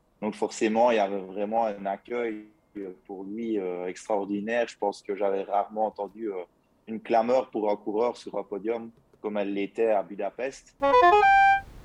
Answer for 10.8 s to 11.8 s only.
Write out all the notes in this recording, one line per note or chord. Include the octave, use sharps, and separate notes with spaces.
C#4
B4
F4
G#4
G5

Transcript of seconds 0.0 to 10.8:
Donc forcément, il y avait vraiment un accueil pour lui extraordinaire. Je pense que j'avais rarement entendu une clameur pour un coureur sur un podium comme elle l'était à Budapest.